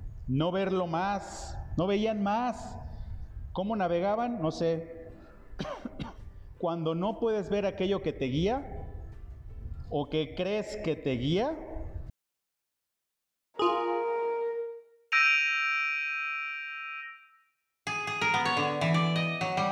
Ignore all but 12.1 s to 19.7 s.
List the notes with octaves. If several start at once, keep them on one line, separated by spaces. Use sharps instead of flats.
F4 G#4 A#4
E6 G6 A#6 D7 D#7 F7
G#4
G#4
A#4
B3
C#5
D3
E3
D5
D#5
F#3
G3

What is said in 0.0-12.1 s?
no verlo más, no veían más. ¿Cómo navegaban? No sé. Cuando no puedes ver aquello que te guía o que crees que te guía,